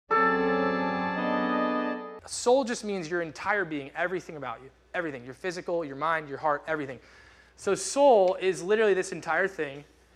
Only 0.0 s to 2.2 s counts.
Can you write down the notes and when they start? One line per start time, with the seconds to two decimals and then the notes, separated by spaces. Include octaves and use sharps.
0.11 F#3 C4 C#4 G#4 A4 D5 A5
1.17 B3 D4 D#5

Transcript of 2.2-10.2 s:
Soul just means your entire being, everything about you, everything, your physical, your mind, your heart, everything. So soul is literally this entire thing.